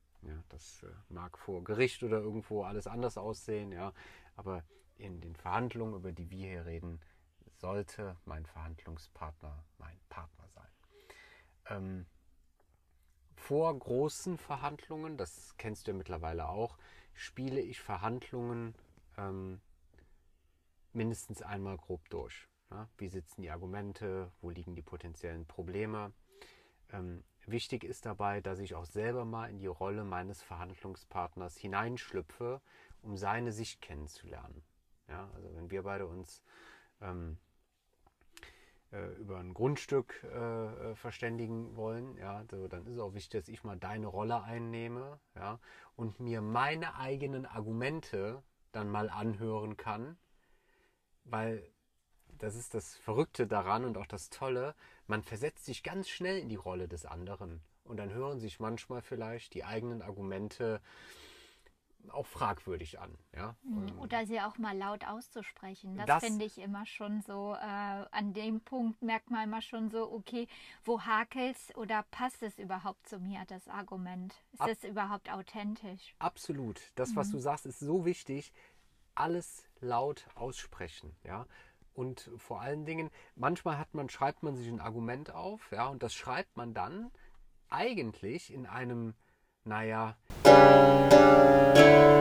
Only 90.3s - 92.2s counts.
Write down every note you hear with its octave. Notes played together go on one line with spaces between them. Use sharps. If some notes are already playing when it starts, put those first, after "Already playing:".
C#3 G3 D4 B4
C#3 G3 D4
D3 A3 E4 C#5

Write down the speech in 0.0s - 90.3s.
Ja, das äh, mag vor Gericht oder irgendwo alles anders aussehen, ja, aber in den Verhandlungen, über die wir hier reden, sollte mein Verhandlungspartner mein Partner sein. Ähm, vor großen Verhandlungen, das kennst du ja mittlerweile auch, spiele ich Verhandlungen ähm, mindestens einmal grob durch. Ja? Wie sitzen die Argumente? Wo liegen die potenziellen Probleme? Ähm, wichtig ist dabei, dass ich auch selber mal in die Rolle meines Verhandlungspartners hineinschlüpfe, um seine Sicht kennenzulernen. Ja? Also wenn wir beide uns ähm, äh, über ein Grundstück äh, äh, verständigen wollen, ja, so, dann ist es auch wichtig, dass ich mal deine Rolle einnehme, ja, und mir meine eigenen Argumente dann mal anhören kann, weil das ist das Verrückte daran und auch das Tolle, man versetzt sich ganz schnell in die Rolle des anderen. Und dann hören sich manchmal vielleicht die eigenen Argumente auch fragwürdig an. Ja? Mhm. Oder sie auch mal laut auszusprechen. Das, das finde ich immer schon so, äh, an dem Punkt merkt man immer schon so, okay, wo hakelt's oder passt es überhaupt zu mir, das Argument? Ist Ab es überhaupt authentisch? Absolut. Das, was mhm. du sagst, ist so wichtig. Alles laut aussprechen. Ja? Und vor allen Dingen, manchmal hat man, schreibt man sich ein Argument auf, ja, und das schreibt man dann eigentlich in einem, naja,